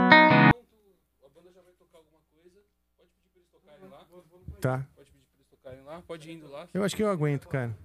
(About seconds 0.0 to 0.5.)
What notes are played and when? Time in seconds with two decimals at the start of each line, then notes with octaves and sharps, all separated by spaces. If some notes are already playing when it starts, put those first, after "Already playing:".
Already playing: F#3 B3
0.12 D#4
0.30 C#3 E3 G#3 B3